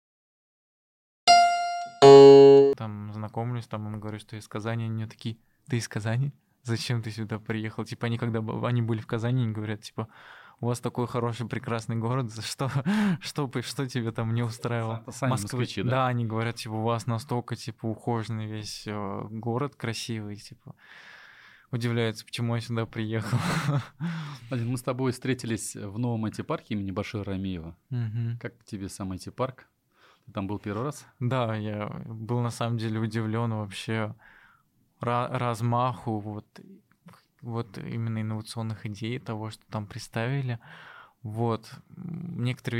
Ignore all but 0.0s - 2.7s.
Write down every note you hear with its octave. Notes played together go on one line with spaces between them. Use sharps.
F5
C#3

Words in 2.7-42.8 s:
там знакомлюсь, там им говорю, что из Казани, они такие, ты из Казани? Зачем ты сюда приехал? Типа они когда они были в Казани, они говорят, типа, у вас такой хороший, прекрасный город, что, что, что тебе там не устраивало? Сами Москвы, москвичи, да? Да, они говорят, типа, у вас настолько, типа, ухоженный весь э, город красивый, типа, удивляются, почему я сюда приехал. мы с тобой встретились в новом IT-парке имени Башира Рамиева. Угу. Как тебе сам IT-парк? Ты там был первый раз? Да, я был на самом деле удивлен вообще размаху вот, вот именно инновационных идей, того, что там представили. Вот. Некоторые